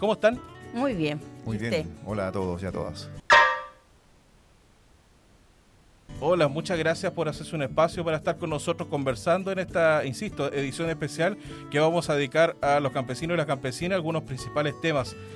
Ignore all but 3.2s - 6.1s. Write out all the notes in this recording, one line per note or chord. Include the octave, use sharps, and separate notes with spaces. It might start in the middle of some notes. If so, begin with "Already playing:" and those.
C5 D5 A#5 D6 E6 G#6